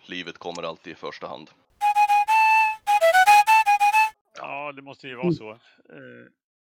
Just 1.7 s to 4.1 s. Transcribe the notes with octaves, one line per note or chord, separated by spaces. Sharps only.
G#5
G#5
G#5
A5
G#5
E5
F#5
G#5
A5
G#5
G#5
A5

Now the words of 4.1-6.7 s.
Ja, det måste ju vara så.